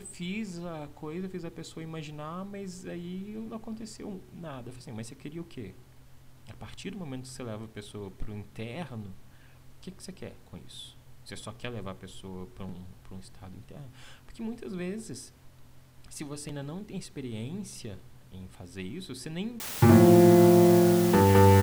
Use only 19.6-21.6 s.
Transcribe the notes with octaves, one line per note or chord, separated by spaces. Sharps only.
A#2
A2 F3
G2
G2